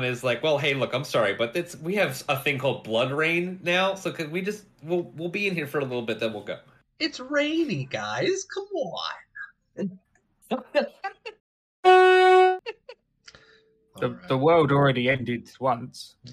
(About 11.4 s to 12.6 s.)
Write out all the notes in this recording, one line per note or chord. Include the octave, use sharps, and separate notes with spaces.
F#4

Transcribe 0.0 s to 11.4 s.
is like, well, hey, look, I'm sorry, but it's we have a thing called blood rain now, so could we just we'll we'll be in here for a little bit, then we'll go. it's rainy, guys. Come on.